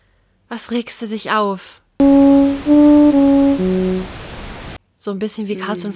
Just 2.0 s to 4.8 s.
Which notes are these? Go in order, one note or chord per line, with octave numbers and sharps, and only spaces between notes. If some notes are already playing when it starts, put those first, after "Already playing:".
Already playing: C#4
D4
C#4
F#3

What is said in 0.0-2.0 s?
was regst du dich auf?